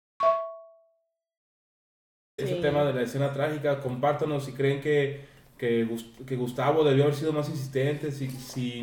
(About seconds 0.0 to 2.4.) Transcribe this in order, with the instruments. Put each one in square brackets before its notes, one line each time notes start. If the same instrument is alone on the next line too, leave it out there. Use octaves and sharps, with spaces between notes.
[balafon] E5 C#6